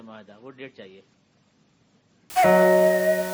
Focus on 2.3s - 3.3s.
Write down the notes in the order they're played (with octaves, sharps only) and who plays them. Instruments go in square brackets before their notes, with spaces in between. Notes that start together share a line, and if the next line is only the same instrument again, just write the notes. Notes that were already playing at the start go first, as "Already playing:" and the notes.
[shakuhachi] F#5
[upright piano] F#3 [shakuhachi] D#5